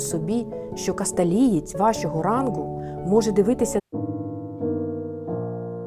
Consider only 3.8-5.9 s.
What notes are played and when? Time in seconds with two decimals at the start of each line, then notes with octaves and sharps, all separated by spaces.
3.92 A1 G2 D#3
4.60 G1 G2 D#3 A#3
5.27 A#1 A#2 F3 A#3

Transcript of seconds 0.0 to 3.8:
собі, що касталієць вашого рангу може дивитися